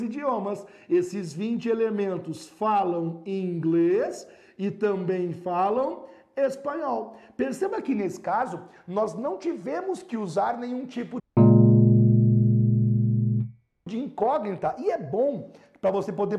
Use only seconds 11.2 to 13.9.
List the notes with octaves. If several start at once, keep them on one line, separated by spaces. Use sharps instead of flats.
A#2 C#3 G#3